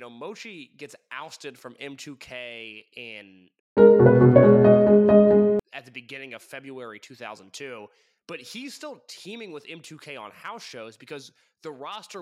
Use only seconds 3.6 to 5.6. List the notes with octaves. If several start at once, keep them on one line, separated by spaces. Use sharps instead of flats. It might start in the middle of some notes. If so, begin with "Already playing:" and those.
G#3 A#4
B2
B4
B2
C#5
G#3
G#3 D#5
G#3
G#3 D#5
G#3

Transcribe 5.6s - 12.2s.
at the beginning of February 2002, but he's still teaming with M2K on house shows because the roster